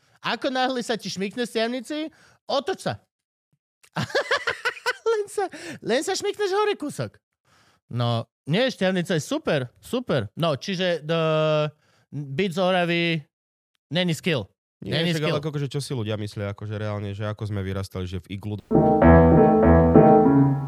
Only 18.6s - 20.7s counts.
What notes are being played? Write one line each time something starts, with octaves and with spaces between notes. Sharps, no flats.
D#3 A3
E2
D#3
A3
E2
D#3 A3
C#3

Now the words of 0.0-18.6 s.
Ako náhle sa ti šmikne šťavnici, otoč sa. len, sa len sa šmikneš hore kúsok. No, nie, šťavnica je super, super. No, čiže do, byť z Oravy není skill. Nie, Není skill. ale akože čo si ľudia myslia, akože reálne, že ako sme vyrastali, že v iglu